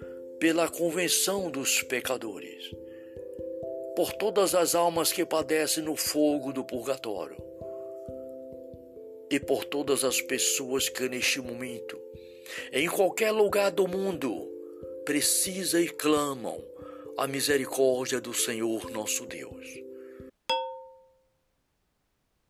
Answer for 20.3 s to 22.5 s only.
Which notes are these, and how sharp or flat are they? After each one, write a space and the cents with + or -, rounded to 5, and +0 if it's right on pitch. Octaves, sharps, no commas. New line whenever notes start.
C5 +0 A#5 -40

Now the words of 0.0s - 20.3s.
pela convenção dos pecadores, por todas as almas que padecem no fogo do purgatório e por todas as pessoas que neste momento, em qualquer lugar do mundo, precisam e clamam a misericórdia do Senhor nosso Deus.